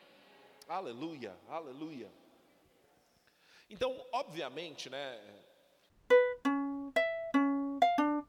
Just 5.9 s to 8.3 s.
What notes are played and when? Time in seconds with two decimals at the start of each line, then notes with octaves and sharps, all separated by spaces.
6.10 B4
6.45 C#4
6.96 E5
7.34 C#4
7.82 F5
7.98 D4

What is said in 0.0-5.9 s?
Aleluia, aleluia. Então, obviamente, né,